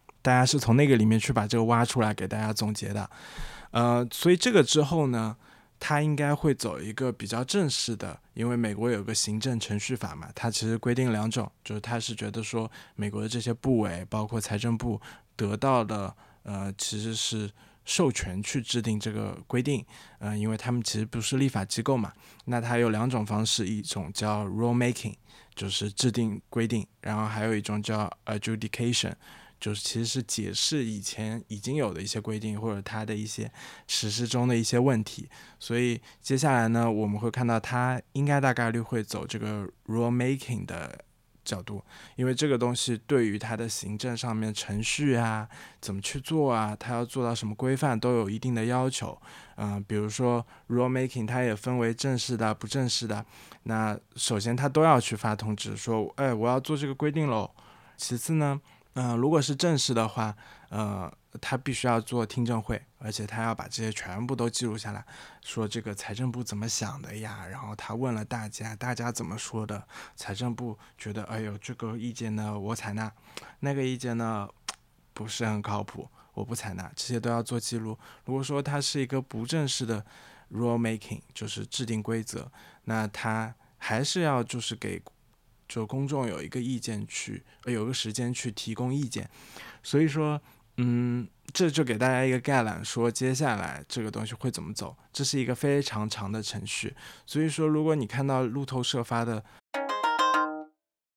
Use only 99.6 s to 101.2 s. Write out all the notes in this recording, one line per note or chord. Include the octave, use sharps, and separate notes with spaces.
D#3 C#4
G#3 C5
D#3 A#4
D#3 C5
D#3